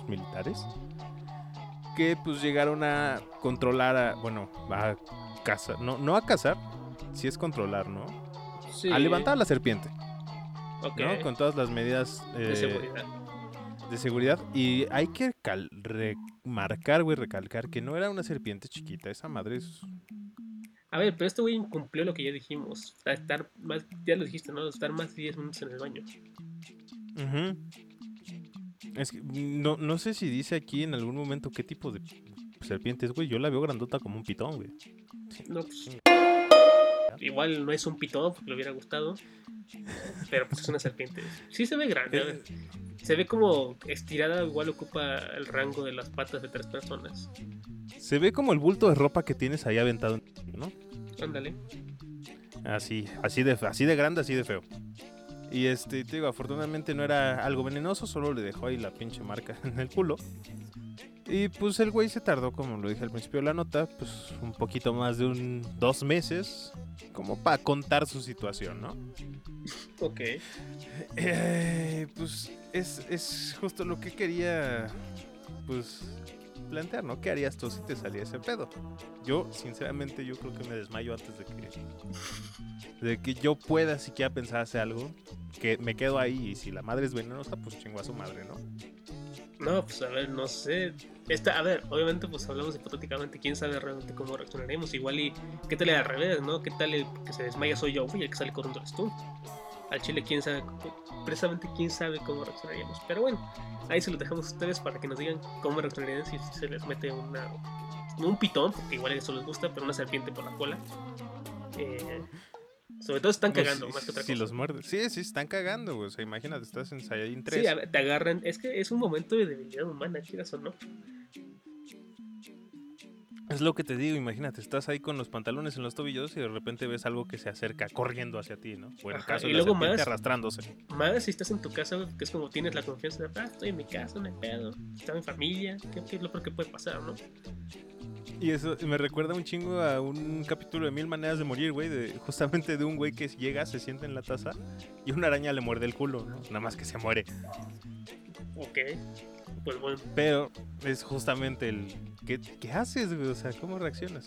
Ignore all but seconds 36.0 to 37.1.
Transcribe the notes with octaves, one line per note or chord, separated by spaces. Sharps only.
F4
D#5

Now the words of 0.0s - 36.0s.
militares. Que pues llegaron a controlar a, bueno, a cazar, no no a cazar, si es controlar, ¿no? sí. A levantar a la serpiente, ¿no? Con todas las medidas de eh, seguridad. de seguridad. Y hay que remarcar, güey, recalcar que no era una serpiente chiquita. Esa madre es. A ver, pero este güey incumplió lo que ya dijimos. Estar más, ya lo dijiste, ¿no? Estar más de 10 minutos en el baño. Ujú. Es que no, no sé si dice aquí en algún momento qué tipo de serpientes, güey. Yo la veo grandota como un pitón, güey. No, pues,